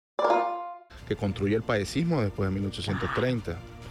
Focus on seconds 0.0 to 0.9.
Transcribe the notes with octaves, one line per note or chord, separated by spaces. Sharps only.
D5
A#4
F4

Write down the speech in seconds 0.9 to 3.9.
que construye el paesismo después de 1830.